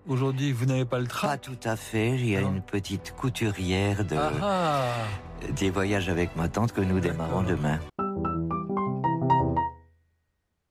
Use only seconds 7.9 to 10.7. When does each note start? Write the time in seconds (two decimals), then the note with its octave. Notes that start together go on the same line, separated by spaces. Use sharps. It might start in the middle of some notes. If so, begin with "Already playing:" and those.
7.98 G3 E6
8.16 E2
8.25 E6
8.34 E3
8.51 G3 D6
8.69 G3
8.77 C6
8.86 C3
9.04 E3 A#5
9.21 C3
9.30 A#5
9.39 E2
9.56 A#5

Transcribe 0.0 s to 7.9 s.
Aujourd'hui, vous n'avez pas le Pas train. tout à fait. Il y a Non. une petite couturière de, Ah ah des voyages avec ma tante que nous démarrons demain